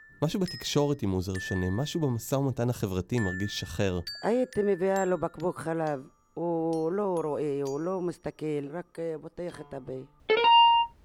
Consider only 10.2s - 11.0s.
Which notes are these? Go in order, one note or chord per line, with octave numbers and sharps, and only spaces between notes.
A4
A#4
A#5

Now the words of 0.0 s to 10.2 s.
משהו בתקשורת עם מוזר שונה, משהו במשא ומתן החברתי מרגיש שחר. הייתי מביאה לו בקבוק חלב. הוא לא רואה, הוא לא מסתכל, רק אה, פותח את הפה.